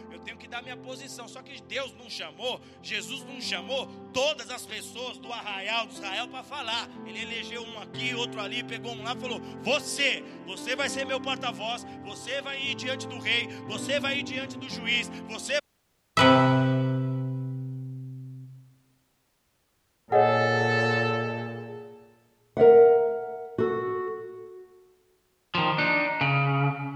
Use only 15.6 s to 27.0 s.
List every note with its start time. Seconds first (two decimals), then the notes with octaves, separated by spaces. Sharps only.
16.17 C3 B4 E5
20.12 A#2 G#4 A4 C#5 D#5 F#5
22.57 A#4 D5 E5 F#5
23.58 F#4 A4
25.55 D#3 F3
25.78 D4 D#4
26.21 C#3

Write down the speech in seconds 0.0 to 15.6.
eu tenho que dar minha posição. Só que Deus não chamou, Jesus não chamou todas as pessoas do arraial de Israel para falar. Ele elegeu um aqui, outro ali, pegou um lá e falou: Você, você vai ser meu porta-voz, você vai ir diante do rei, você vai ir diante do juiz, você